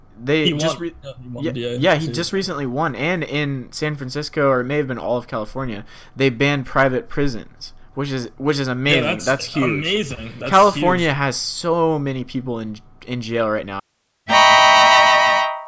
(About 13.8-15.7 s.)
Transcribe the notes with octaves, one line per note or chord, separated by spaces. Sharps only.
D#5 E5 G5 A#5 B5 C#6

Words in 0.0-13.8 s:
they He just won, re- yeah, he won yeah, the yeah, he just recently won and in San Francisco or it may have been all of California, they banned private prisons, which is which is Yeah, amazing. that's, huge. Amazing. That's California huge. has so many people in in jail right now.